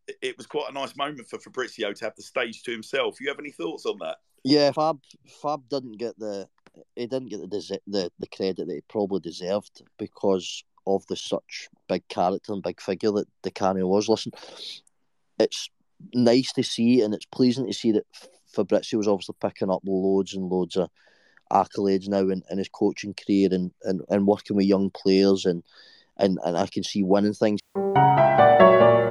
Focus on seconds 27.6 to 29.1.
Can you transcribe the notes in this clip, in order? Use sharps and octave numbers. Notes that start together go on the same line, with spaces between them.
G3
C#3 F#5 A#5
C#2 E5 G5
A#2 D5 F#5
F#3 C#5 E5
A#2 D5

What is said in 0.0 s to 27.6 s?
it was quite a nice moment for Fabrizio to have the stage to himself. You have any thoughts on that? Yeah, Fab Fab didn't get the he didn't get the desi- the the credit that he probably deserved because of the such big character and big figure that Di Canio was. Listen, it's nice to see and it's pleasing to see that Fabrizio was obviously picking up loads and loads of accolades now in, in his coaching career and, and, and working with young players and, and and I can see winning things.